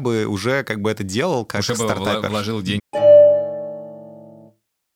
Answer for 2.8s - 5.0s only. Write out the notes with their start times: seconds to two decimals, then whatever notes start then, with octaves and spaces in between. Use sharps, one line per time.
2.93 A2 D#3 D5 G#5